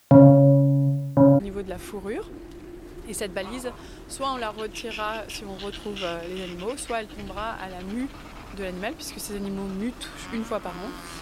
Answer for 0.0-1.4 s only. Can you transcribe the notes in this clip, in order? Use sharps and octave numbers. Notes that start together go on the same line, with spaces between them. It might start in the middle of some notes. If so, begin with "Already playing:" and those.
C#3
C#3